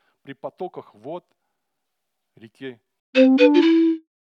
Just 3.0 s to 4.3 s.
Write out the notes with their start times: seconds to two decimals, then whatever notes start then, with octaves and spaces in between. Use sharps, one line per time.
3.15 C4 C5
3.39 D4 B4
3.54 F4
3.62 E4